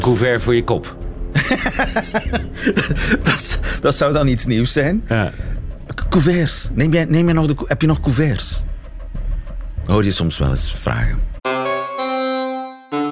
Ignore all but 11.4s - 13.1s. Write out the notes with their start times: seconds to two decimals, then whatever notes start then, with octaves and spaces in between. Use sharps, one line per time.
11.45 C3
11.65 C#5
11.98 C4
12.92 D3